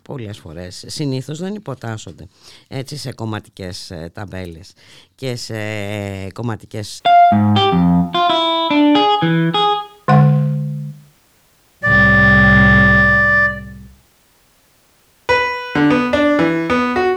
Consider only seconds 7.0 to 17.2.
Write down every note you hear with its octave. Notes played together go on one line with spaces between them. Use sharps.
F5
G#2
G4
F2
F4
E4
D4
G#4
E3
G#4
D3 G#3 F#5
C2 A2 D5
B4
D3
B3
D4
E3
B3
F#4